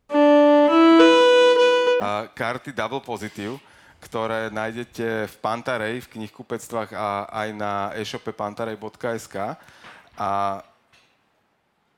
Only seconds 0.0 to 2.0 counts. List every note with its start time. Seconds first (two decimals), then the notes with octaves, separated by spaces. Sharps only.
0.11 D4
0.69 E4
0.99 B4
1.58 B4